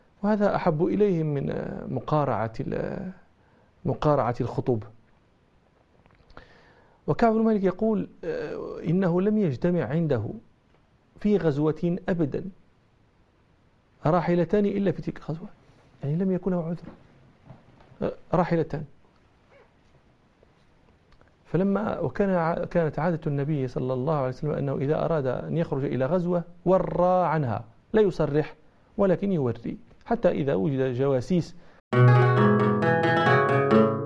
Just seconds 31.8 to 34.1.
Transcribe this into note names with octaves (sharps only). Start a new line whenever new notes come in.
B2
G#4
B2
F#4
G#2 E4
G#2
E3
E3
E4
C#3 F#4
C#3
A2